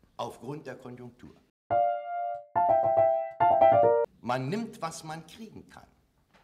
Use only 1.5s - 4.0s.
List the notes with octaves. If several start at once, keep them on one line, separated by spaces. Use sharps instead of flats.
D5 F5
F5 A5
E5 G5
E5 G5
E5 G5
F5 A5
E5 G5
E5 G5
D5 F5
A#4 D5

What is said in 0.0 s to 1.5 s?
Aufgrund der Konjunktur.